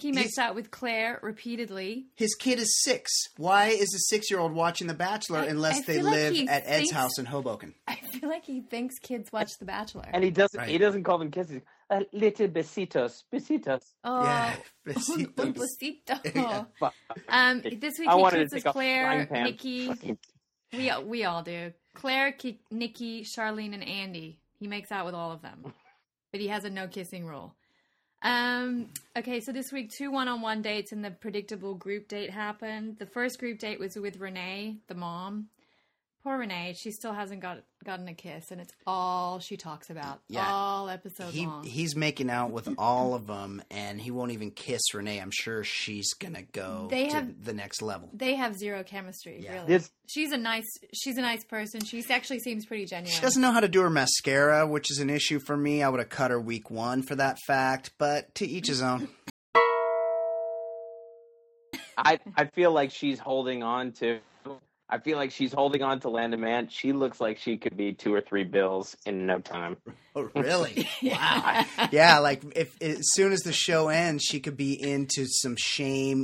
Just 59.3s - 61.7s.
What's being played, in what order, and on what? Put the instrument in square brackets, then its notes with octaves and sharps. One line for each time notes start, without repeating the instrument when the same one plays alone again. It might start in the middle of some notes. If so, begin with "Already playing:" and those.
[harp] A#4 E5 B5 C#6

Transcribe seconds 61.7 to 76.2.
I I feel like she's holding on to. I feel like she's holding on to Landon Man. She looks like she could be two or three bills in no time. Oh, really? wow. Yeah, like if as soon as the show ends, she could be into some shame,